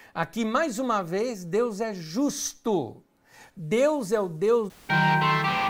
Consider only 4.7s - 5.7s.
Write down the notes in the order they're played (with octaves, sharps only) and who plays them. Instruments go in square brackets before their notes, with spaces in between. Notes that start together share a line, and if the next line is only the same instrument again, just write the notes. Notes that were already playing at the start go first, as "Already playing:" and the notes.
[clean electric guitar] D#3 E3 F#3 [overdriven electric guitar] A#4 C5 [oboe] G5
[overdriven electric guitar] A3 [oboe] C6
[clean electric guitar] E2 [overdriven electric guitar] A2 G4 [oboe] D6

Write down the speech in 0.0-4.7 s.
Aqui, mais uma vez, Deus é justo. Deus é o Deus